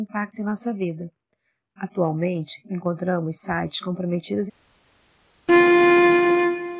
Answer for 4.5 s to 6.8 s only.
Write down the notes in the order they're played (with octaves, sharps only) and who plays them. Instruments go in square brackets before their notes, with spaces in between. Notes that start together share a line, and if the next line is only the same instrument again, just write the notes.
[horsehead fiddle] F4